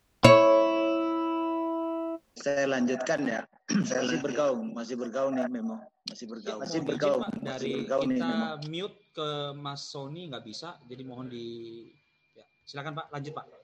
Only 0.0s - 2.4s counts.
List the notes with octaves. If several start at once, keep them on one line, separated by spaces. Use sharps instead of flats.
E4 C#5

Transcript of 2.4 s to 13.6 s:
Saya lanjutkan ya. saya masih bergaung, masih bergaung nih Memo. Masih bergaung. Masih bergaung. Dari masih bergaung kita nih, mute ke Mas Sony nggak bisa, jadi mohon di ya. Silakan Pak, lanjut Pak.